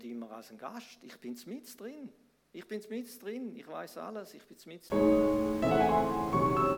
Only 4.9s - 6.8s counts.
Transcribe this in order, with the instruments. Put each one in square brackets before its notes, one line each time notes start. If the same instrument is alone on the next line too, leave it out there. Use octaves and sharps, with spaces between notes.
[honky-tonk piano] A2 G#3 D#4 G#4 [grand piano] C#5
[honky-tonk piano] C#3 E3 A3 C4 [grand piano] E5
[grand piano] F#5
G#5
C6
[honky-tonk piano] C3 D#3 F#3 C#4 F#4 [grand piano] C#6
[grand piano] E6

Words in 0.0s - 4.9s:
immer als ein Gast. Ich bin mit drin. Ich bin mit drin. Ich weiß alles. Ich bin mit